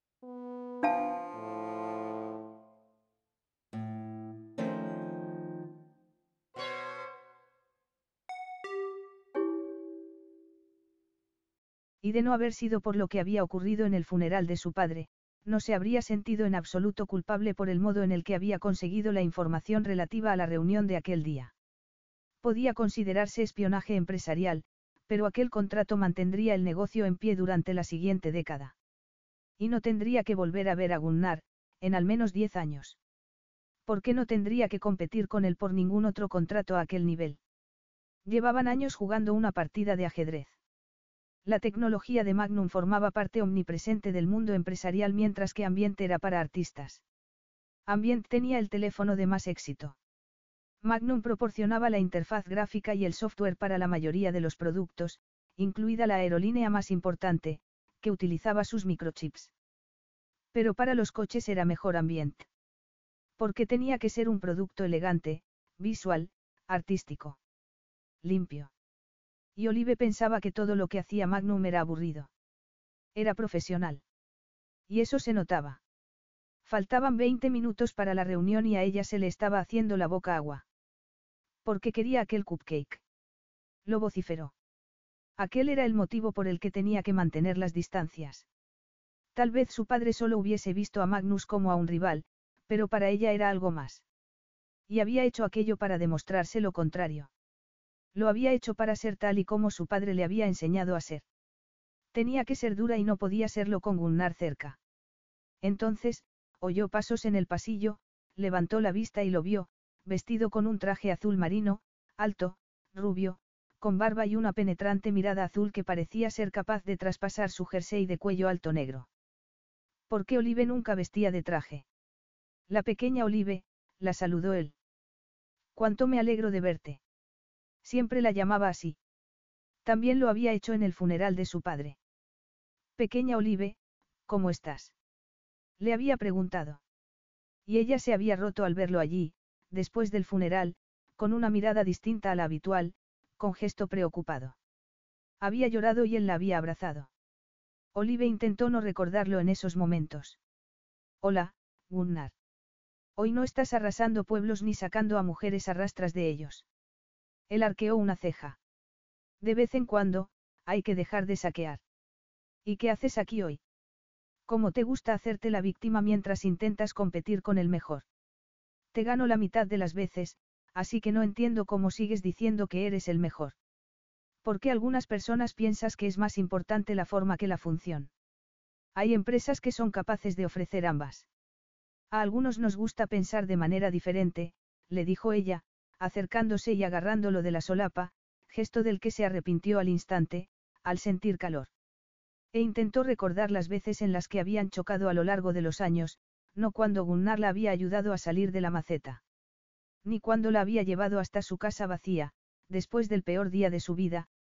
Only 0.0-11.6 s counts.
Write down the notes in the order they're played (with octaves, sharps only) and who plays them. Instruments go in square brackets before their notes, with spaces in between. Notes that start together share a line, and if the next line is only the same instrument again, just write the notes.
[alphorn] B3
[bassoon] F3 [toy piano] D4 F5 A5
[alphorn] A2
[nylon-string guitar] A2
D#3 F3 A3 C4 C#4
[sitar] B2 C#5 [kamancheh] C5
[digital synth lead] F#5
G4
[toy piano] E4 G4 G#4 C#5 G#5